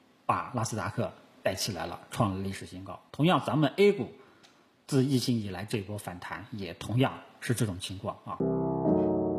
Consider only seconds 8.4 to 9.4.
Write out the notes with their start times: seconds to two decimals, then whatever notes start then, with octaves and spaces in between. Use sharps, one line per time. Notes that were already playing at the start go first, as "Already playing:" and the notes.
Already playing: C2 C3 E3
8.85 F#2 F#3 A3 D#4